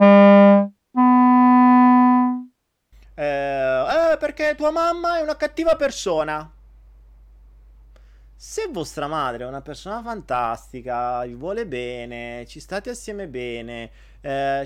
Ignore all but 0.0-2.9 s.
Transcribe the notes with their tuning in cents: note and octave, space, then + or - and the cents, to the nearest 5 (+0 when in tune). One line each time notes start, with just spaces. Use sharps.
G3 +40
B3 +20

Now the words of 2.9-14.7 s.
Eh, eh, perché tua mamma è una cattiva persona. Se vostra madre è una persona fantastica, vi vuole bene, ci state assieme bene, eh,